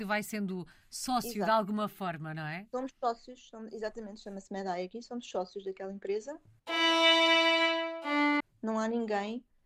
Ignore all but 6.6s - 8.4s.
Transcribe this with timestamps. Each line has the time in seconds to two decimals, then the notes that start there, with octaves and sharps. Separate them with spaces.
6.70 E4
8.04 D4